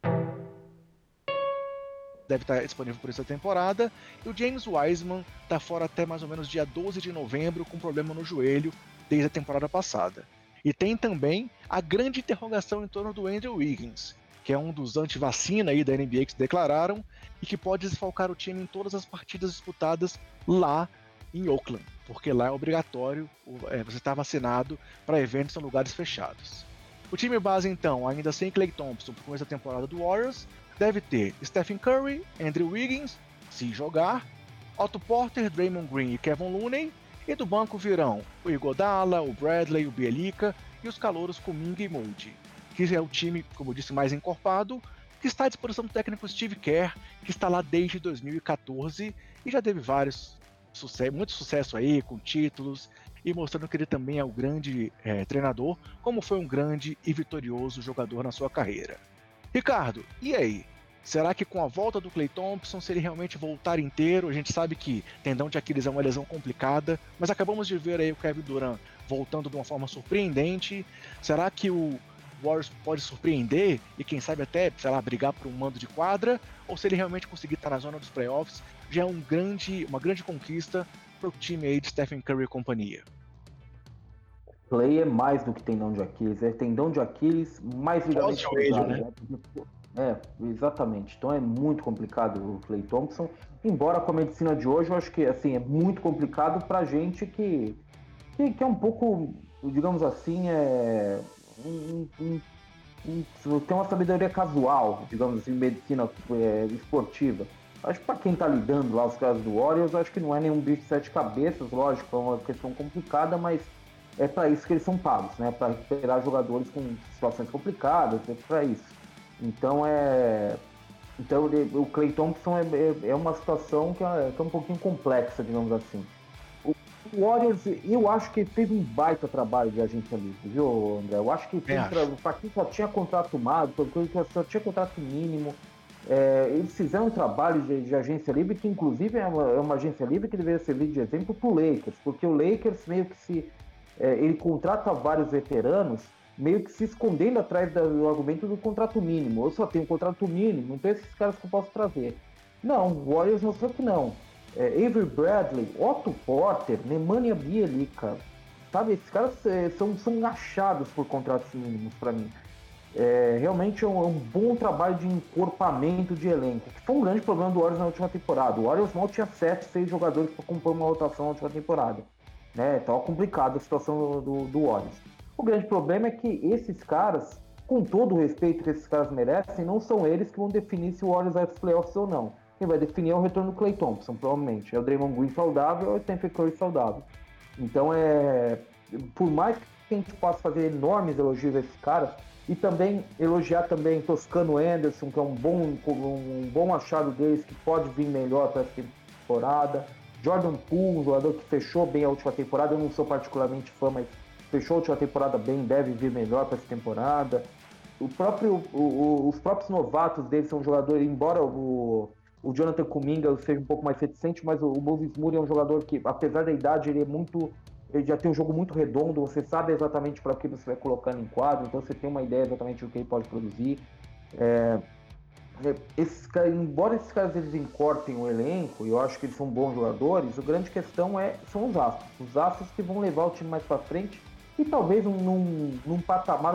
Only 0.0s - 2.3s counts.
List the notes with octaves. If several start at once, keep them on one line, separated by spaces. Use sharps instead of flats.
A2 C3 E3
C#5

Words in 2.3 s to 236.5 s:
deve estar disponível por essa temporada. E o James Wiseman tá fora até mais ou menos dia 12 de novembro com problema no joelho desde a temporada passada. E tem também a grande interrogação em torno do Andrew Wiggins, que é um dos anti-vacina aí da NBA que se declararam e que pode desfalcar o time em todas as partidas disputadas lá em Oakland, porque lá é obrigatório é, você estar vacinado para eventos em lugares fechados. O time base, então, ainda sem Clay Thompson por começo da temporada do Warriors, deve ter Stephen Curry, Andrew Wiggins, se jogar, Otto Porter, Draymond Green e Kevin Looney. E do banco virão o Igodala, o Bradley, o Bielica e os calouros Kuminga e Moody, que é o time, como eu disse, mais encorpado, que está à disposição do técnico Steve Kerr, que está lá desde 2014 e já teve vários sucesso, muito sucesso aí com títulos e mostrando que ele também é o grande é, treinador, como foi um grande e vitorioso jogador na sua carreira. Ricardo, e aí? Será que com a volta do Clay Thompson, se ele realmente voltar inteiro, a gente sabe que tendão de Aquiles é uma lesão complicada, mas acabamos de ver aí o Kevin Durant voltando de uma forma surpreendente. Será que o Warriors pode surpreender e quem sabe até, sei lá, brigar por um mando de quadra? Ou se ele realmente conseguir estar na zona dos playoffs, já é um grande, uma grande conquista para o time aí de Stephen Curry e companhia? Clay é mais do que tendão de Aquiles, é tendão de Aquiles mais ligamento cruzado. Né? né? É, exatamente. Então é muito complicado o Clay Thompson. Embora com a medicina de hoje, eu acho que assim, é muito complicado pra gente que, que, que é um pouco, digamos assim, é, um, um, um, tem uma sabedoria casual, digamos assim, medicina é, esportiva. Acho que para quem está lidando lá os casos do Warriors, acho que não é nenhum bicho de sete cabeças, lógico, é uma questão complicada, mas é para isso que eles são pagos, né? Para recuperar jogadores com situações complicadas, é para isso. Então é. Então o Clay Thompson é, é, é uma situação que é, que é, um pouquinho complexa, digamos assim. O Warriors, eu acho que fez um baita trabalho de agente livre, viu, André? Eu acho que para quem só tinha contrato mágico, para quem só tinha contrato mínimo, é, eles fizeram um trabalho de, de, agência livre que, inclusive, é uma, é uma, agência livre que deveria servir de exemplo para o Lakers, porque o Lakers meio que se. É, ele contrata vários veteranos meio que se escondendo atrás do argumento do contrato mínimo. Eu só tenho um contrato mínimo, então esses caras que eu posso trazer. Não, o Warriors mostrou que não. É, Avery Bradley, Otto Porter, Nemanja Bielica, sabe? Esses caras é, são, são achados por contratos mínimos para mim. É, realmente é um, é um, bom trabalho de encorpamento de elenco, que foi um grande problema do Warriors na última temporada. O Warriors mal tinha 7, 6 jogadores para compor uma rotação na última temporada. Né? Tava complicada a situação do, do Warriors. O grande problema é que esses caras, com todo o respeito que esses caras merecem, não são eles que vão definir se o Warriors vai para os playoffs ou não. Quem vai definir é o retorno do Clay Thompson, provavelmente. É o Draymond Green saudável ou o Stephen Curry saudável. Então, é, por mais que a gente possa fazer enormes elogios a esses caras, e também elogiar também Toscano Anderson, que é um bom, um bom achado deles, que pode vir melhor para essa temporada. Jordan Poole, um jogador que fechou bem a última temporada, eu não sou particularmente fã, mas fechou a última temporada bem, deve vir melhor para essa temporada. O próprio, o, o, os próprios novatos dele são jogadores, embora o, o Jonathan Kuminga seja um pouco mais reticente, mas o, o Moses Moody é um jogador que, apesar da idade, ele é muito. Ele já tem um jogo muito redondo, você sabe exatamente para que você vai colocando em quadro, então você tem uma ideia exatamente do que ele pode produzir. É, é esses, embora esses caras eles encortem o elenco, e eu acho que eles são bons jogadores, a grande questão é são os astros. Os astros que vão levar o time mais para frente e talvez num, num patamar